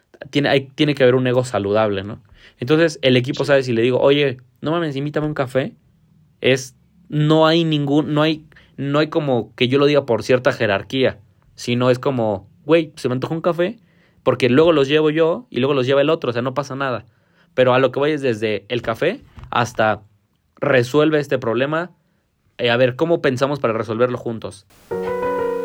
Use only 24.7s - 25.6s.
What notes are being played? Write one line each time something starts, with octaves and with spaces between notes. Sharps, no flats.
F#3 A#4
B4
C#4 B4
A#4